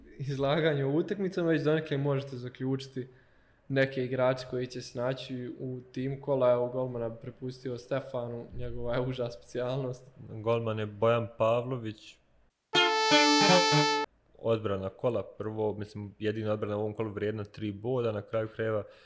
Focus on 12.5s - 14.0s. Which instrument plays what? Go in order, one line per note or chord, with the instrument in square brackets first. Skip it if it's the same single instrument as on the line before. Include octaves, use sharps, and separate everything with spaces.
[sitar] F4 [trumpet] A4
[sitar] D4
G3
F3
D3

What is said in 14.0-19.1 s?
odbrana kola prvo, mislim jedina odbrana u ovom kolu vrijedna tri boda, na kraju krajeva